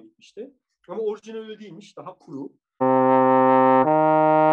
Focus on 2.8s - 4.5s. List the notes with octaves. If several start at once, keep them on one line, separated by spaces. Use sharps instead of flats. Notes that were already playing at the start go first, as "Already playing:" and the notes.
Already playing: C3
D#3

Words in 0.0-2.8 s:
gitmişti. Ama orijinal öyle değilmiş. Daha kuru.